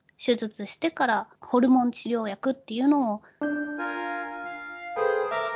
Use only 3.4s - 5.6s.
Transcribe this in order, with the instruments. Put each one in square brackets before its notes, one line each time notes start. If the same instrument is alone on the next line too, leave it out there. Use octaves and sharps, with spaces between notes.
[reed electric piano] D4 G6
[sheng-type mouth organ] F4 A#4 G#5
F5
[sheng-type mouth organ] G#4 C5 G5 [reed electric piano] A4 B4
[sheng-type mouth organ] A#4 A#5 D6 [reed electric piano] E5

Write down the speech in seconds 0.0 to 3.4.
手術してからホルモン治療薬っていうのを